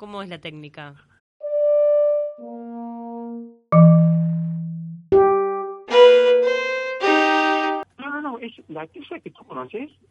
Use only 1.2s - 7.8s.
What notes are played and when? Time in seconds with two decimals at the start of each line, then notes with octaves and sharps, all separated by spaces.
1.42 D5
2.40 A#3
3.72 E3
5.12 G4
5.88 A#3 B4
6.43 C5
7.01 D#4 G4